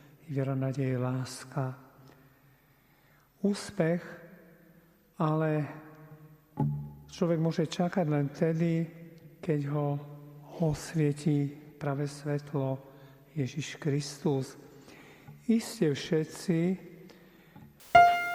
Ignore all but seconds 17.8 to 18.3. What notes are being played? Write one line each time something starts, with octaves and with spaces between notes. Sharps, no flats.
F5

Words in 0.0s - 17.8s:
viera, nádej, láska. Úspech ale človek môže čakať len tedy, keď ho osvietí práve svetlo Ježiš Kristus. Isté všetci